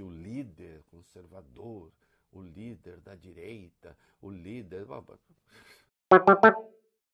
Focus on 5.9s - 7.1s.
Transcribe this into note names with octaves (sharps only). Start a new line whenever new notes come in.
F#3
G3
A3